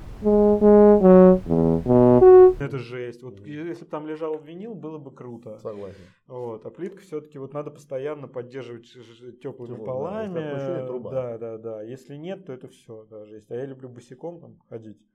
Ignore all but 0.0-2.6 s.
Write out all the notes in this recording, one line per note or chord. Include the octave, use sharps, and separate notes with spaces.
G#3
G#3
F#3
E2
B2
F#4